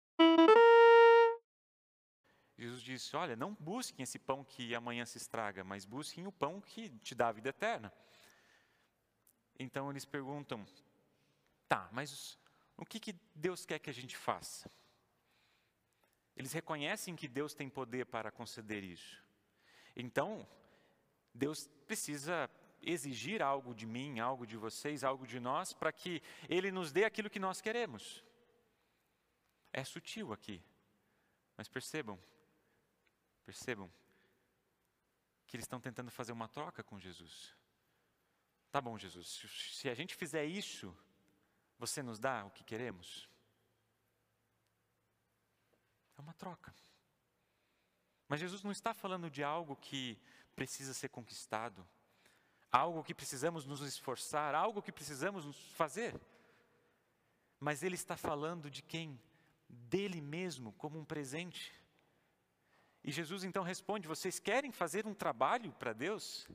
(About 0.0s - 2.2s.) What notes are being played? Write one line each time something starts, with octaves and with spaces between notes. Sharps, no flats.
E4
E4
A4
A#4